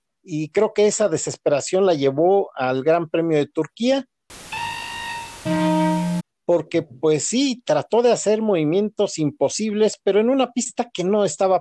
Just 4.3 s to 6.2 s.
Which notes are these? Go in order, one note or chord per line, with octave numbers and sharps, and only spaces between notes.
A5 A#5
F3 D#4